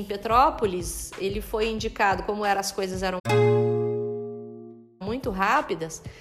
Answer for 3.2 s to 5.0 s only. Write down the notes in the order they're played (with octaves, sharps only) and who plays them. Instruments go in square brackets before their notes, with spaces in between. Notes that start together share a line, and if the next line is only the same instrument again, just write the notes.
[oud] A#2 G#4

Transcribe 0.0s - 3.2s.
Petrópolis, ele foi indicado, como eram, as coisas eram